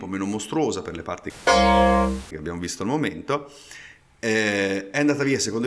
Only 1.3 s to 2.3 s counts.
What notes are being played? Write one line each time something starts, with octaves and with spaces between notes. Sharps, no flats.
C2 A#3 C#4 C5 F5 C6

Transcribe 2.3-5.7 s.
che abbiamo visto al momento. Eh, è andata via il secondo